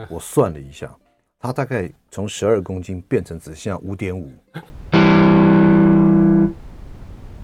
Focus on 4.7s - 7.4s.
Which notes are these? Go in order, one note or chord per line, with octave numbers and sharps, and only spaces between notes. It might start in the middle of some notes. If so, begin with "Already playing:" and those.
E3 G3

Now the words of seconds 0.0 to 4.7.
我算了一下，他大概从十二公斤变成只剩下五点五，